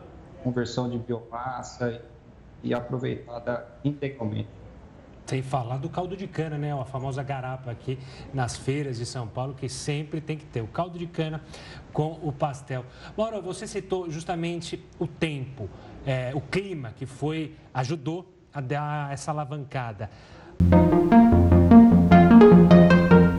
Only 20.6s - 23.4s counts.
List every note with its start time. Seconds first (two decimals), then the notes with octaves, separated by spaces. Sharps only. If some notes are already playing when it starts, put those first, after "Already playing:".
Already playing: F2
20.72 F3 D#4
20.92 F3
21.12 A#3
21.32 F2
21.52 F2
21.71 A#3
21.91 F2
22.11 F2 F4
22.31 A#3
22.41 G#4
22.51 F2
22.71 F2 D#5
22.90 F2 C5
23.11 F2 A#4